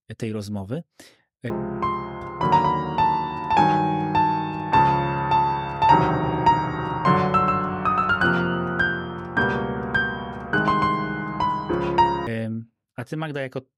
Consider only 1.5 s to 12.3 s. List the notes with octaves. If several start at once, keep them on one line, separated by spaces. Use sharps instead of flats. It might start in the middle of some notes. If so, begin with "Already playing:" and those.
Already playing: C#2 C3 F3 G#3
C6
D#2 D3 F#3 A#3 B5
A#5
B5
A5
A5
G2 D#3 F#3 G#5
A5
C#2 C#3 F3 A5
A5
A5
E1 D2 C3 D#3 F#3 A#5
A#5
G1 F#2 D3 F#3 C6
E6
E6
D#6
E6
F6
F2 C3 F3 A#3 F#6
G6
C#2 B2 G3 A#3 G6
G6
C2 C3 D#3 G#3 F#6
C6
C6
B5
C#2 C#3 F3
A#5